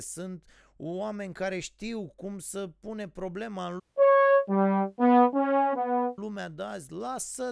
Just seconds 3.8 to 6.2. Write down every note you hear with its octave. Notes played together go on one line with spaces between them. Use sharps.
C#5
G3
B3
C#4
B3